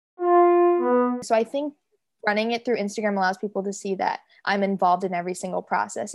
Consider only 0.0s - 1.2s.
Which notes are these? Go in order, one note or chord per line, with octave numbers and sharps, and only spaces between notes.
F4
B3